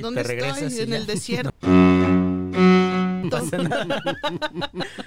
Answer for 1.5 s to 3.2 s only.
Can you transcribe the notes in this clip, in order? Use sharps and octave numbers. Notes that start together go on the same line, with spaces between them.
F#2
F#3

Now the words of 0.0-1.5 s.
Y ¿Dónde te regresas estoy? y En ya, el desierto.